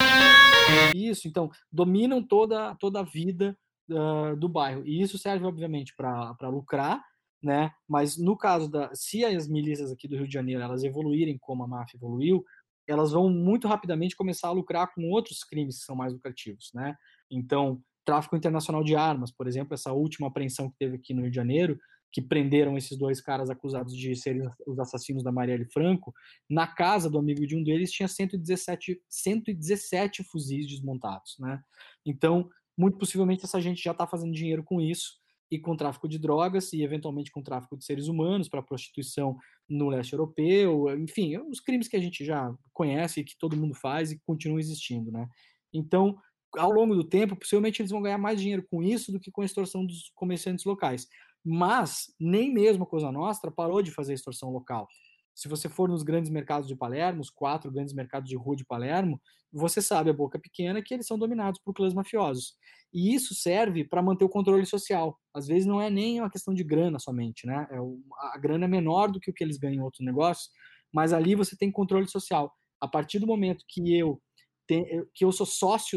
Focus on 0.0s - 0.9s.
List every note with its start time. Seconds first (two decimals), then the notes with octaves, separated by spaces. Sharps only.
0.01 C4
0.21 C#5
0.54 A#4
0.68 D#3